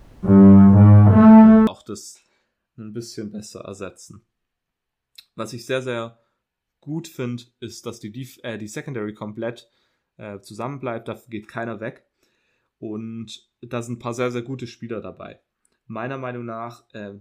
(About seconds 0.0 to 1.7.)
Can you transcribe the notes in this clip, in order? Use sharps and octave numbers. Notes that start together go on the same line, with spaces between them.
G2
G#2
A3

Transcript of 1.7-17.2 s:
auch das ein bisschen besser ersetzen. Was ich sehr, sehr gut finde, ist, dass die, Def äh, die Secondary komplett äh, zusammenbleibt. Da geht keiner weg. Und da sind ein paar sehr, sehr gute Spieler dabei. Meiner Meinung nach, äh,